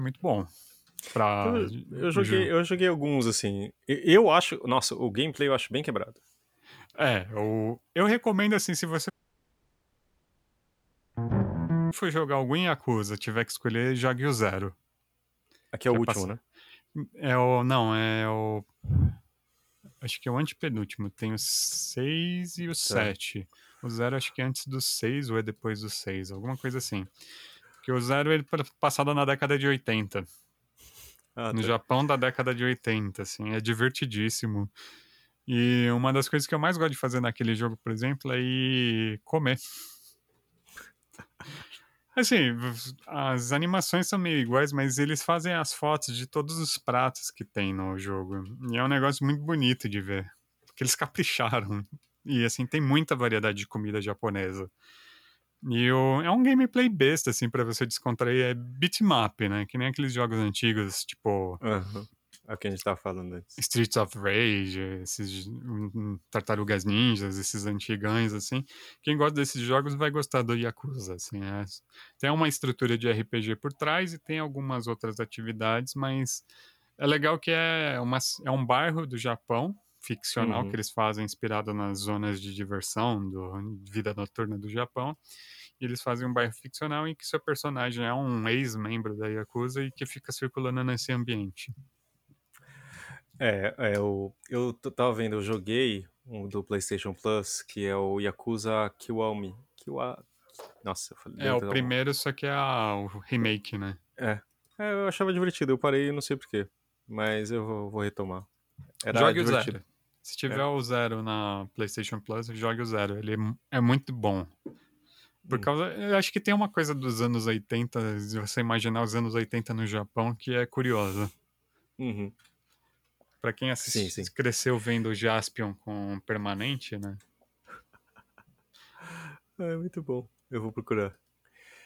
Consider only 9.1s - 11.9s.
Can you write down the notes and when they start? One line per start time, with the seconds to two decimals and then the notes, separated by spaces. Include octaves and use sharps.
11.17 A#2
11.30 C#2 A2 C#3 G3
11.41 F#1
11.55 E2
11.69 E3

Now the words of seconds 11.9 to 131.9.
for jogar algum Yakuza, tiver que escolher, jogue o zero. Aqui é o último, né? É o. Não, é o. Acho que é o antepenúltimo. Tem o 6 e o 7. O zero acho que é antes do 6 ou é depois do 6, alguma coisa assim. Porque o zero ele passado na década de 80. Ah, no tá. Japão da década de 80, assim, é divertidíssimo. E uma das coisas que eu mais gosto de fazer naquele jogo, por exemplo, é ir comer. Assim, as animações são meio iguais, mas eles fazem as fotos de todos os pratos que tem no jogo. E é um negócio muito bonito de ver. Porque eles capricharam. E assim, tem muita variedade de comida japonesa. E o, é um gameplay besta, assim, para você descontrair. É bitmap, né? Que nem aqueles jogos antigos, tipo. Uhum. É o que a gente tava falando antes. Streets of Rage, esses um, Tartarugas Ninjas, esses antigães, assim. Quem gosta desses jogos vai gostar do Yakuza, assim. É, tem uma estrutura de RPG por trás e tem algumas outras atividades, mas é legal que é, uma, é um bairro do Japão, ficcional, uhum. que eles fazem inspirado nas zonas de diversão, do vida noturna do Japão. E eles fazem um bairro ficcional em que seu personagem é um ex-membro da Yakuza e que fica circulando nesse ambiente. É, é o, eu tava vendo, eu joguei um do PlayStation Plus, que é o Yakuza Kiwami. Kiwa... Nossa, eu falei. É, o primeiro, só que é a, o remake, né? É. é. Eu achava divertido, eu parei não sei porquê. Mas eu vou, vou retomar. Era Jogue divertido. o zero. Se tiver é. o zero na PlayStation Plus, jogue o zero. Ele é, é muito bom. Por hum. causa. Eu acho que tem uma coisa dos anos 80, de você imaginar os anos 80 no Japão, que é curiosa. Uhum. Pra quem assiste, sim, sim. cresceu vendo Jaspion com permanente, né? É muito bom. Eu vou procurar.